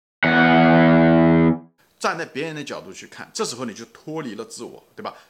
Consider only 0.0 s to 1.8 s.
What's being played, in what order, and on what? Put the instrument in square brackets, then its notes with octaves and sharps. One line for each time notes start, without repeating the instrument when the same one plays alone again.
[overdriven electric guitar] E2 F#5